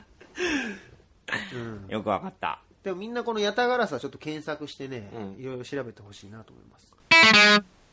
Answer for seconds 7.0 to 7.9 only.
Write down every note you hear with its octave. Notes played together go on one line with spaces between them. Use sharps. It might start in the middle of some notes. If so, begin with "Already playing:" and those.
E4
A3
G#3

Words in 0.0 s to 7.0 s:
よくわかった。でもみんなこのヤタガラスはちょっと検索してね、うんいろいろ調べてほしいなと思います。